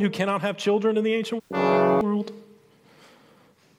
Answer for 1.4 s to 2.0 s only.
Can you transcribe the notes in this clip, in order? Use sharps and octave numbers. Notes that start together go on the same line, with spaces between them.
F#2 C#3 E3 D4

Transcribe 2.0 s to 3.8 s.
world?